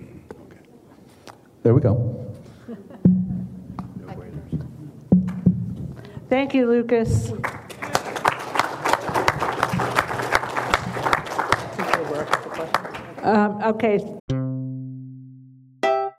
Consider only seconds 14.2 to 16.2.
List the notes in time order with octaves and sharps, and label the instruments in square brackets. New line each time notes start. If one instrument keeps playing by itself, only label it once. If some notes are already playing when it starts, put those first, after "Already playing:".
[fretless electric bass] C3
[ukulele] G4 [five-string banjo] E5